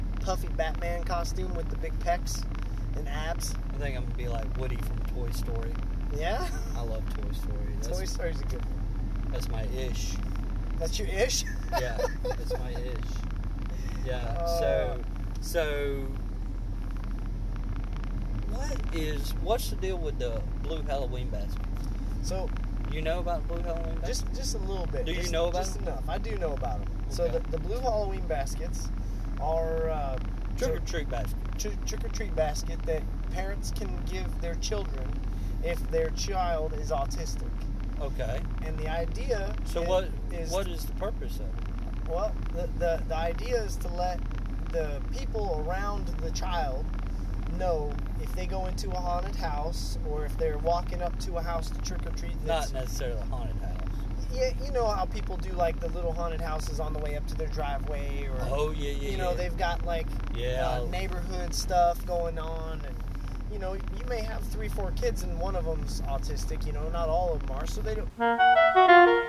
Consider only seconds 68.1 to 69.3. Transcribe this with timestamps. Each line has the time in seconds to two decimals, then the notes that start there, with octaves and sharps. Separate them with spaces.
68.20 A#3
68.39 F#5
68.56 E5
68.76 F#4
68.88 F4
69.07 A#4